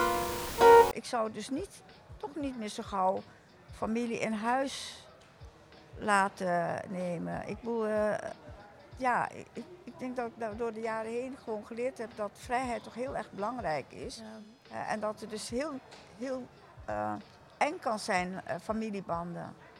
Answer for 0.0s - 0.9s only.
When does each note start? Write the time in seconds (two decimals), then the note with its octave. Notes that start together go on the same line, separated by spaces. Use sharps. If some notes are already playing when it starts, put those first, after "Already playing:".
Already playing: A#3 F4 B4
0.60 C#4 F#4 A#4 B4